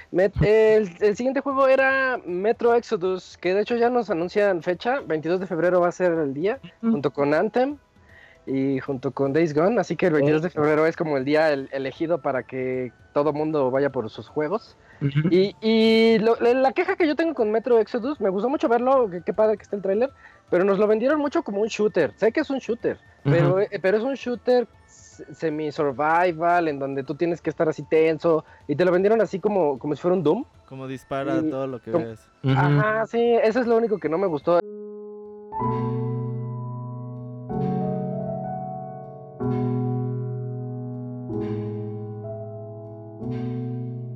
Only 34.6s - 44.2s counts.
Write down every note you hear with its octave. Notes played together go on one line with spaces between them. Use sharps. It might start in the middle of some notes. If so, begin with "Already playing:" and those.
Already playing: G#3
A5
B2 A3 B5
C#3 F#3 A3 F#5
D#5
E5
F#5
E5
F#5
B2 G#3
A2 G#3
E5
B2 A3